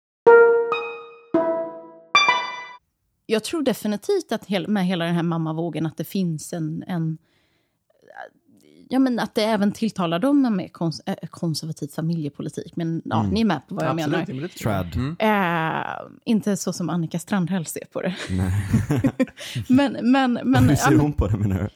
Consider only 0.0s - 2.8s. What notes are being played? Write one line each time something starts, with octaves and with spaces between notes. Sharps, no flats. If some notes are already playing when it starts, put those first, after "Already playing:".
A#4
D#6
E4
D6
B5